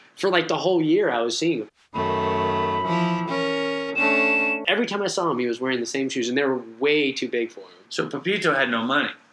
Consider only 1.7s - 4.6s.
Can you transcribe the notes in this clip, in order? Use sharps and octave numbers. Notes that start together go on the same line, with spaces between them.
F#2 D#3 A3 B5
E3 F3 E4
C#4 A#4
A3 C#4 D4 E7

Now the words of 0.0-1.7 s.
for like the whole year I was seeing him.